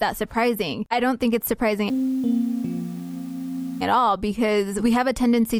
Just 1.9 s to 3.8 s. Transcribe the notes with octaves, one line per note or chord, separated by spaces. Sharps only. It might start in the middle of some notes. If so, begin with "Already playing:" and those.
Already playing: C4
A#3
F3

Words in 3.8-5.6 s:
at all because we have a tendency